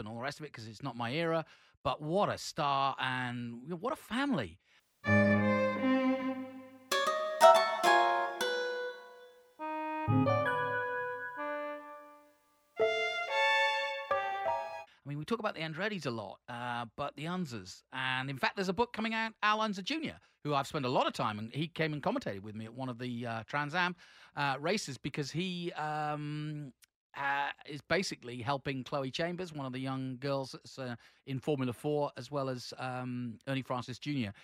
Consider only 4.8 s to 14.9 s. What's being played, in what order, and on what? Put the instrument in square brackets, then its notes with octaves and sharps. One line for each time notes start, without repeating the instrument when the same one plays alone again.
[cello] G#2 D5
C5
C4
[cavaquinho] C#5 D5
D#5
E5 F#5 A#5
A5 C#6
F4 A#4 C#5 G#5
B4
[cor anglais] D#4
[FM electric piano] A2 D3 C4 [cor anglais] G#4
[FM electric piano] C#5 F#5 [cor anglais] D5
[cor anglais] B4 [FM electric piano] F#6 G#6
[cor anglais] D4
[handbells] A4 E5 [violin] F5
[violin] C#5 A5
[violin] G4 [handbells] C#5 D6 G#6
[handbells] E5 A#5 [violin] G#5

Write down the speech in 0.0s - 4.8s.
and all the rest of it because it's not my era. But what a star and what a family.